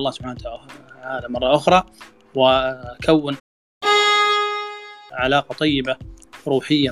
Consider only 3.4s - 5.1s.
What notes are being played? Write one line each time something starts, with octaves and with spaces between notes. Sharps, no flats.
G#4